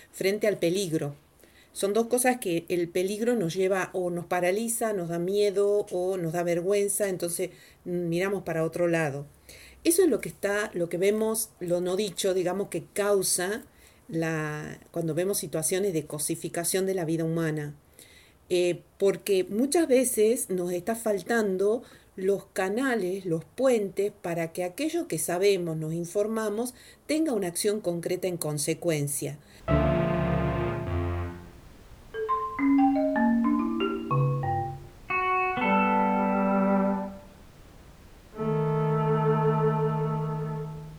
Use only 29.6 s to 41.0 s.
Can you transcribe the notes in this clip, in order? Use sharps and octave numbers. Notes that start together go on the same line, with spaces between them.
C#2 A#2 D3 F3 E5
F2
A4
C6
C#4
G5
D#5
A#3
D4
E4
G4
C#3
G2
F#4
G3 B3 A4
D#3 A3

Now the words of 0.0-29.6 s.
frente al peligro. Son dos cosas que el peligro nos lleva o nos paraliza, nos da miedo o nos da vergüenza, entonces mm, miramos para otro lado. Eso es lo que está, lo que vemos, lo no dicho, digamos, que causa la, cuando vemos situaciones de cosificación de la vida humana. Eh, porque muchas veces nos está faltando los canales, los puentes, para que aquello que sabemos, nos informamos, tenga una acción concreta en consecuencia